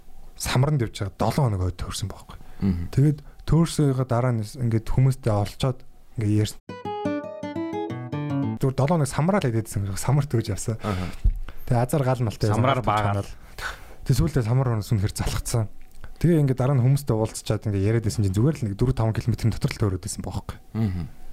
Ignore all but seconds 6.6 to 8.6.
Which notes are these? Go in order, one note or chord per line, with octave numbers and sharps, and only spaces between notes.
B4
G#4
D4
D#5
D4
E4
G#4
B2
D3
C#3
A2